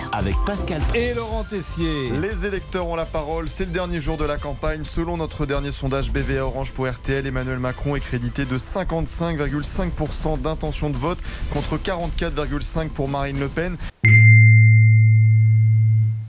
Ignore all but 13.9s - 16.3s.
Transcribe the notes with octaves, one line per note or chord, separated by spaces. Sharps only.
A2 C7